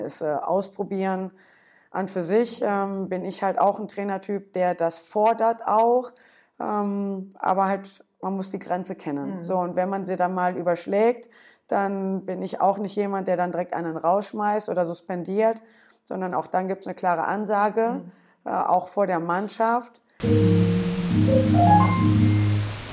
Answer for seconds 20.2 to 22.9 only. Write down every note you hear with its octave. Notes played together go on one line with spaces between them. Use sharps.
G#2 A#4
F3
F3
F3
F3
G#2
G#2 C5
G#2
F5
F3 G#5
F3 C6
G#2
G#2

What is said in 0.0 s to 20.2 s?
ist. Äh, ausprobieren an für sich ähm, bin ich halt auch ein Trainertyp, der das fordert auch. Ähm, aber halt, man muss die Grenze kennen. Mhm. So, und wenn man sie dann mal überschlägt, dann bin ich auch nicht jemand, der dann direkt einen rausschmeißt oder suspendiert, sondern auch dann gibt's eine klare Ansage, mhm. äh, auch vor der Mannschaft.